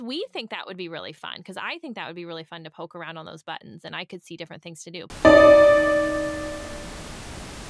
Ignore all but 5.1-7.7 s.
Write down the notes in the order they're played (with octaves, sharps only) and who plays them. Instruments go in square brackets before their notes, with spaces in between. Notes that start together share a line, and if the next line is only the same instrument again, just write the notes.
[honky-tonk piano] D#4 D5